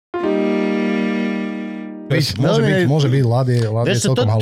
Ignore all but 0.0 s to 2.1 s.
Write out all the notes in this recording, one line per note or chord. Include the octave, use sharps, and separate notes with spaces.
F4
G3 A#3 D#4 G4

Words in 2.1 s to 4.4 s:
byť, môže byť, môže byť, lad je, lad je to, halus.